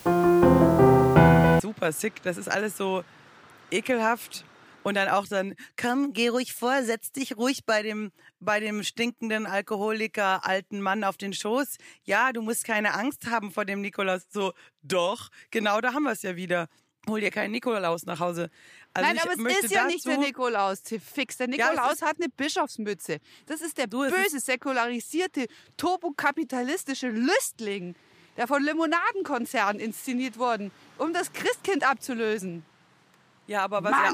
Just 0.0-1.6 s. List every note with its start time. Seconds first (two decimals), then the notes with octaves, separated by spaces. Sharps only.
0.06 F3 F4
0.24 F4
0.42 E1 C4
0.61 E4
0.79 C3 G4
1.16 E2 B4
1.44 B4